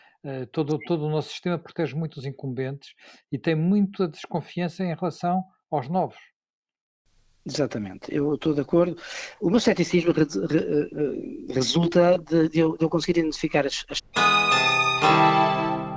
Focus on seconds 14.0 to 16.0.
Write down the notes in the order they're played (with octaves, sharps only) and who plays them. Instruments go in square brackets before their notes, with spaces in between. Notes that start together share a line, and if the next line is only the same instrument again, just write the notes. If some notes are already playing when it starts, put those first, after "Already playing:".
[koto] E3 G#3 B3 [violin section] D#6
[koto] C3 A5
[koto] D#3 G3 C4 [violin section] E4 A4 A5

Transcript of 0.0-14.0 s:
Uh, todo, todo o nosso sistema protege muito os incumbentes e tem muita desconfiança em relação aos novos. Exatamente, eu estou de acordo. O meu ceticismo re, re, resulta de, de, eu, de, eu, conseguir identificar as, as,